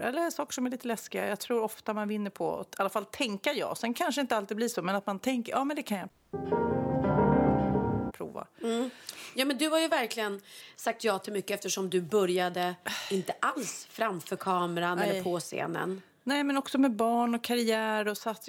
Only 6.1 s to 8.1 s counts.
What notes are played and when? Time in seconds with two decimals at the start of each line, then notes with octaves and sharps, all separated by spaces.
6.33 F2 G4
6.52 F2 A#3
6.71 C3 C4
6.90 D2 C4
7.04 G3
7.09 D2
7.18 A#3
7.27 D3 C4
7.46 C2 G3
7.65 C2
7.75 A#3
7.84 A#2